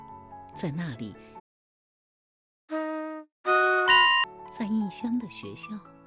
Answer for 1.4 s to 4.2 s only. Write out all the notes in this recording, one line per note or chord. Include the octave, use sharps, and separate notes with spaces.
D#4
F#4 D#5
B5 C6 A#6 F7